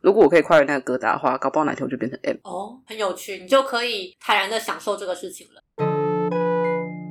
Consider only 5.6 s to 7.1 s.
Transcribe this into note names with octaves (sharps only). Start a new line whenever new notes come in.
D3 F3 A4 D#5
B4 G#5
C7